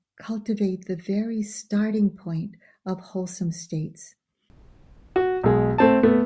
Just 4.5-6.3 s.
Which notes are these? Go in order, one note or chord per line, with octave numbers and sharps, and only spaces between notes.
F#4
B1 G#3
A3 C4 A5
A3 B3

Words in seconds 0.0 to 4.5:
cultivate the very starting point of wholesome states.